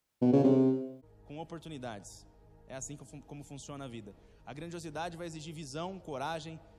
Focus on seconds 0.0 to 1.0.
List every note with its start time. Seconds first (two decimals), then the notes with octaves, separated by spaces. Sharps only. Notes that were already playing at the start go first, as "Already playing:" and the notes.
0.22 B2
0.33 C#3
0.44 C3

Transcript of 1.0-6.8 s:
com oportunidades. É assim como funciona a vida. A grandiosidade vai exigir visão, coragem